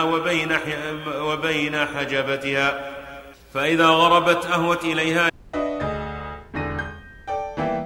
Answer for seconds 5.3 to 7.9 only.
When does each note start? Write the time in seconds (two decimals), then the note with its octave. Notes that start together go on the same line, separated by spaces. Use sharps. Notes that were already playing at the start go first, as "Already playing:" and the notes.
5.53 D4 F#4 B4 D#5 E5
5.80 D2 G#4 D#5 A6
6.54 E1 E2 D3 A#6 D#7
6.79 G6
7.28 A4 D5 G5
7.57 E3 G3 A#3 B3 G4 E5